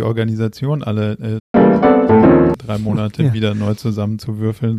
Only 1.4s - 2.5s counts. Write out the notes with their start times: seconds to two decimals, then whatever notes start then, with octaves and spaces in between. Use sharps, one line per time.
1.54 C#3 E3 G3 A3 A#3
1.82 B3 C4 A4 D5 F#5
2.09 A2 A3
2.22 D#2 F3 C4 C#4 D#4